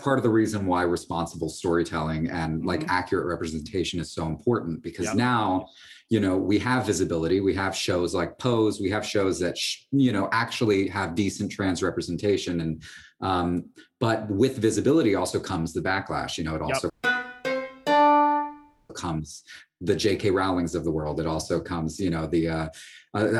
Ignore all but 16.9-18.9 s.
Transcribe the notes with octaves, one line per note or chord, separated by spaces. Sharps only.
B3 B4
C4 C5
D4 D5